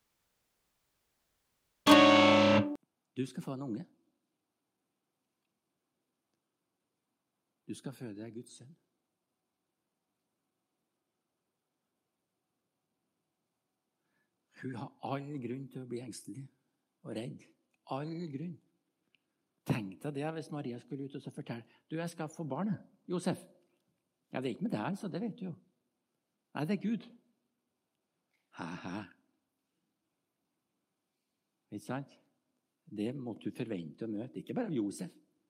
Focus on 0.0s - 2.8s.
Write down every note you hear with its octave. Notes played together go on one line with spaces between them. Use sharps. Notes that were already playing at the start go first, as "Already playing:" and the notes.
G#2 D4 D#4 F#4 C#5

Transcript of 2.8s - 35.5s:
du skal få en unge. Du skal føde deg Guds sønn. Hun har all grunn til å bli engstelig og redd. All grunn. Tenk deg det hvis Maria skulle ut og så fortelle du, jeg skal få barnet. Josef. Ja, det er ikke med deg, så det vet du jo. Nei, det er Gud. Hæ-hæ. Ikke sant? Det måtte du forvente å møte, ikke bare av Josef,